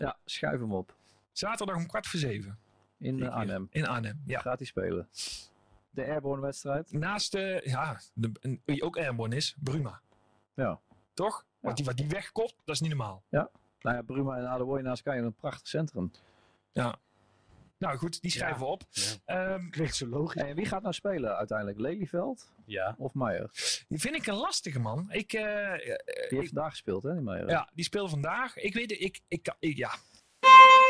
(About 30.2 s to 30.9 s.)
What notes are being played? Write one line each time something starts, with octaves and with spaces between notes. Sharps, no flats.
C5